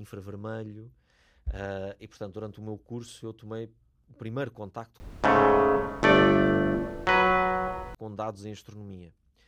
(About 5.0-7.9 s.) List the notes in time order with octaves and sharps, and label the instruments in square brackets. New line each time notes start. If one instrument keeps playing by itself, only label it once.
[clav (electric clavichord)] G#2 C#3 A3
G1 A3 D5
F#3 B4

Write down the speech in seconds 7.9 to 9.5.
com dados em astronomia.